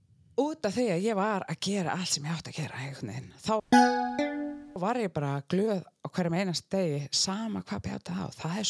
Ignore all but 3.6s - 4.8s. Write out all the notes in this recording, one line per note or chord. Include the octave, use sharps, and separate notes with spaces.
B3 F#5 G#5
D4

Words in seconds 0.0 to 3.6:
út af því að ég var að gera allt sem ég átti að gera þá